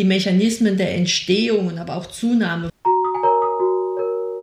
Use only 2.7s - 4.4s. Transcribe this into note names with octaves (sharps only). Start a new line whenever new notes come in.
F#4 A#5
D#6
G#5
A#4 C#5 A#5
D#6
F#4
A#4 C#5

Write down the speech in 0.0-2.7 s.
Mechanismen der Entstehung und aber auch Zunahme